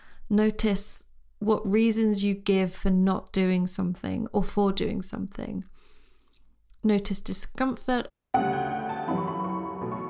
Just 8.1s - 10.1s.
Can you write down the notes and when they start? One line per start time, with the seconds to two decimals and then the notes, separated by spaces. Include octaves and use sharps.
8.34 D2 C#3 G3 F#5
8.53 G5
8.71 G5
8.89 A5
9.07 F#2 E3 G3 B5
9.18 C#6
9.27 B5
9.44 C#6
9.81 B1 B2 F#3 A3 B5
9.92 C#6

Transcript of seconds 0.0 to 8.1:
Notice what reasons you give for not doing something or for doing something. Notice discomfort